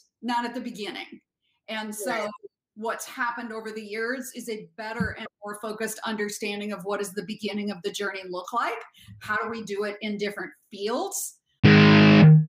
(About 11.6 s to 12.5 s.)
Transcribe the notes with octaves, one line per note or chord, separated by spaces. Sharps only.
D#3 G#3